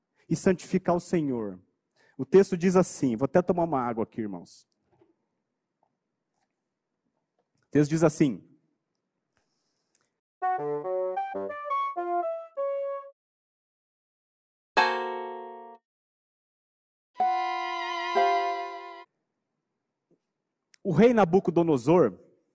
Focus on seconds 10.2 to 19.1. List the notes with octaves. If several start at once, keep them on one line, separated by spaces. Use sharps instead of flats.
F#4
D3
F#3
G5
G2
D5
C#6
F4
E5
C#5
A#3 F#4 A4 C5 G#5
F4 F#5 B5
G4 C5 F5